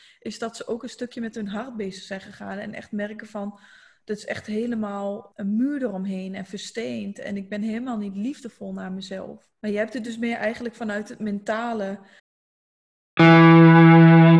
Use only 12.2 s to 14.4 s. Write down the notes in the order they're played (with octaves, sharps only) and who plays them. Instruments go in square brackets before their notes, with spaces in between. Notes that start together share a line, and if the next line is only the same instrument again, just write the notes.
[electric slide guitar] E3